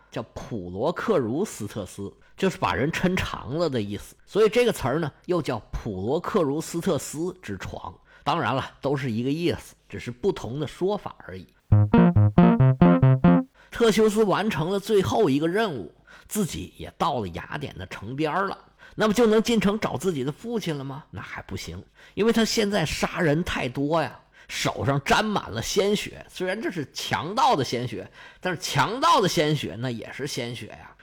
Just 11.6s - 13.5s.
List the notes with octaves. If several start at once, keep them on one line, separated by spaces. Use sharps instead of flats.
G#2
F3 A#3
G#2
F3 A#3
C3
F3 C4
C3
F3 C4